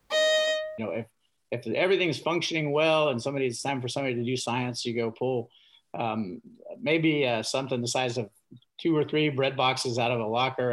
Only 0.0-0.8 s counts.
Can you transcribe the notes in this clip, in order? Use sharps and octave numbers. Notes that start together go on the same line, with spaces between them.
D#5